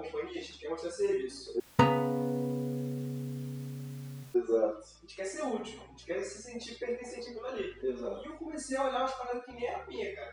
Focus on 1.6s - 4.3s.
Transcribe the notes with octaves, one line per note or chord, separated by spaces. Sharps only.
C#3 B3 B4 A#5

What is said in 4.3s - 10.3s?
Exato, A gente quer ser útil, a gente quer se sentir pertencente àquilo ali. exato. E eu comecei a olhar umas paradas que nem era minha, cara.